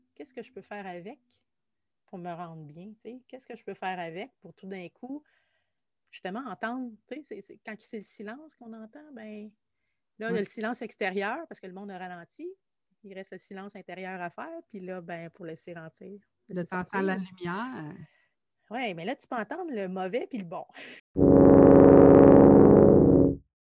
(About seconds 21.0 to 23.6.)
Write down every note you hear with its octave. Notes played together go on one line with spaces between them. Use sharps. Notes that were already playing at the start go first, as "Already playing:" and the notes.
G#1 C#2 F#2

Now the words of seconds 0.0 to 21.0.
Qu'est-ce que je peux faire avec pour me rendre bien? Qu'est-ce que je peux faire avec pour tout d'un coup, justement, entendre, c'est, quand c'est le silence qu'on entend, ben là, il y a le silence extérieur parce que le monde a ralenti, il reste le silence intérieur à faire, puis là, ben, pour laisser rentrer. De t'entendre la lumière. Oui, mais là, tu peux entendre le mauvais puis le bon.